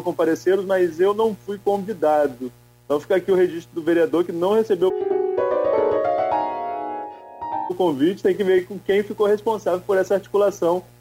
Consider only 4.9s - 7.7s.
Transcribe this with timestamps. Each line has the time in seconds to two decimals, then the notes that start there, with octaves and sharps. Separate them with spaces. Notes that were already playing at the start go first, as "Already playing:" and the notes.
Already playing: F#4 G#4
5.00 G4
5.10 F#4 G#4
5.37 B4 C#5
5.51 C5 D5
5.64 C#5 D#5
5.73 A4
5.78 G#4 A#4
5.91 C#5 D#5
6.04 D#5 F5
6.18 E5 F#5
6.31 G#5 A#5
7.41 A#5
7.52 G5 A5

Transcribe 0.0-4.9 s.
compareceram, mas eu não fui convidado. Então fica aqui o registro do vereador que não recebeu